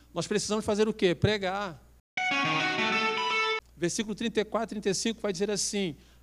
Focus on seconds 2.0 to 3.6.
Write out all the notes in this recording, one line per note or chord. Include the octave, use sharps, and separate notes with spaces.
F#5
C#4
D#3
F#4
A3
A4
B5
A4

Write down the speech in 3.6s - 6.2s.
Versículo 34, 35 vai dizer assim: